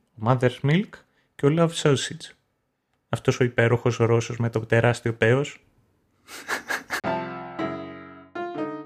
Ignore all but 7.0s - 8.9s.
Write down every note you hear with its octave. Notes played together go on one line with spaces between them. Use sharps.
C2 F3 E5 A5
F#2 C#3 E4
F4
D3 D#4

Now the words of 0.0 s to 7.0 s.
ο Mother's Milk και ο Love Sausage. Αυτός ο υπέροχος Ρώσος με το τεράστιο πέος.